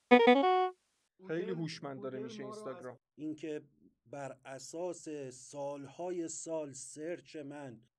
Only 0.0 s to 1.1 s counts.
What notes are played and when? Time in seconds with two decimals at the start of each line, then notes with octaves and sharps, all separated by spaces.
0.11 B3
0.19 A#4
0.27 B3
0.35 C#4
0.43 F#4